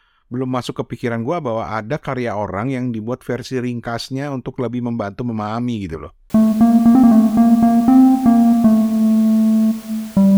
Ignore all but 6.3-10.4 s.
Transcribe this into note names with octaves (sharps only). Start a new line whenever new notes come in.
A3
A#3
A#3
C4
A#3
A3
A#3
A#3
C4
A#3
A3
G3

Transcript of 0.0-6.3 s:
belum masuk ke pikiran gue bahwa ada karya orang yang dibuat versi ringkasnya untuk lebih membantu memahami gitu loh.